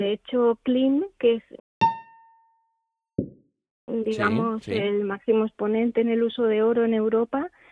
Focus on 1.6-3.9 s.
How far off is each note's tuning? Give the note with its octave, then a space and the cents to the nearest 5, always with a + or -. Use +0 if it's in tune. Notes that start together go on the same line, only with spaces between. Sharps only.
A#5 -45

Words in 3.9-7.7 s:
digamos, sí, sí. el máximo exponente en el uso de oro en Europa,